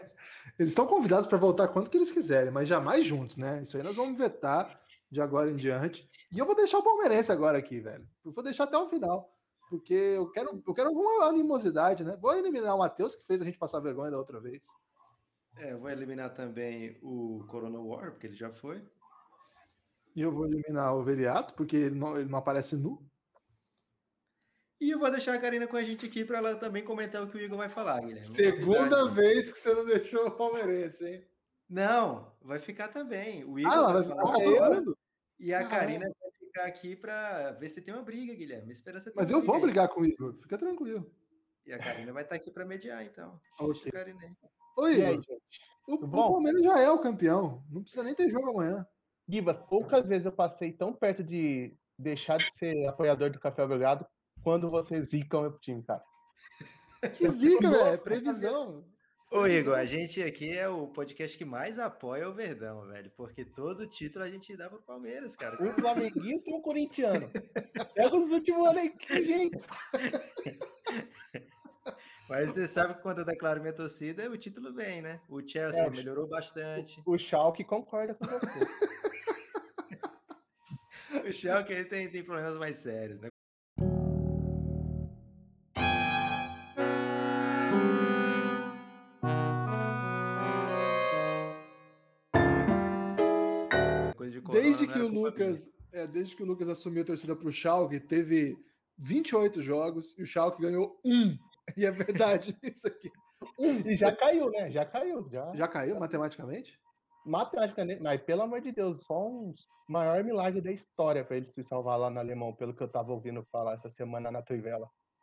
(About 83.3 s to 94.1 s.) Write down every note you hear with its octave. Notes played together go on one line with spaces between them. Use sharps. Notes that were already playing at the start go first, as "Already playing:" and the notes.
D#1 F#3
G1 F2 G5 G#5
B2 C#4
C3 G3 G#3 B3 G4
B2 D#3 F#4
A3 B3
F#3
C3 G3
C5 C#5 D#5
D#3
F1 C#2 F4 A6
G3 F4
E4 G#4 D5
D#1 F#4 D5 E5 F#6 A#6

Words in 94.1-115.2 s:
Coisa de corona, Desde que o culpa Lucas, é, desde que o Lucas assumiu a torcida pro Schalke, teve 28 jogos e o Schalke ganhou um. E é verdade isso aqui. E já caiu, né? Já caiu. Já. Já caiu matematicamente? Matematicamente, mas pelo amor de Deus, só um maior milagre da história para ele se salvar lá no alemão, pelo que eu tava ouvindo falar essa semana na Trivela.